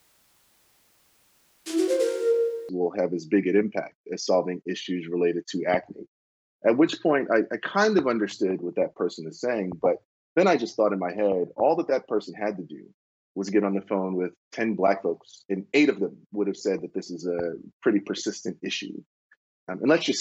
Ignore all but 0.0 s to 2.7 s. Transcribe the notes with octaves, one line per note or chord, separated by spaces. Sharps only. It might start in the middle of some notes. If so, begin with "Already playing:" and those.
E4
F#4
C5
A#4